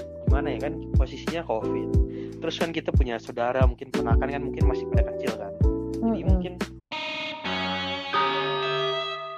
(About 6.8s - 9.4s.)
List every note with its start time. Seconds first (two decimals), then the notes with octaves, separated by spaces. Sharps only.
6.92 D4 D#4
7.45 F#2 C#4
8.14 G4 A#5 D#6
8.63 E5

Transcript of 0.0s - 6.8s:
gimana ya kan posisinya covid. Terus kan kita punya saudara mungkin ponakan kan mungkin masih pada kecil kan. Jadi mm -hmm. mungkin